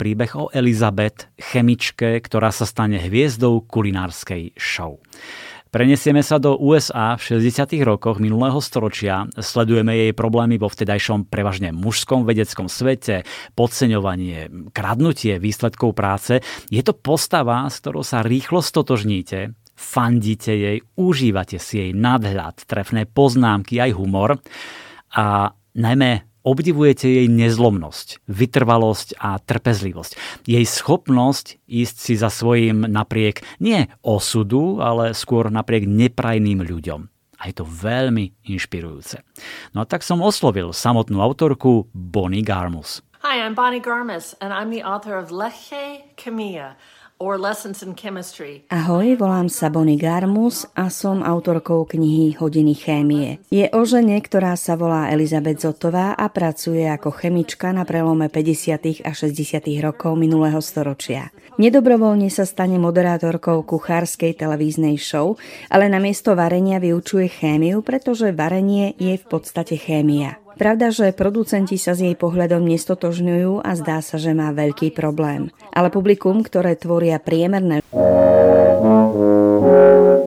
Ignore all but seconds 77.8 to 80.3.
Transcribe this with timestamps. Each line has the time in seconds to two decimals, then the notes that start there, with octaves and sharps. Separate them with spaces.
77.95 F#2 A#2 C#4 A#4 D#5
78.79 A2
79.12 G#2
79.59 F#3 C4 C#4 G#4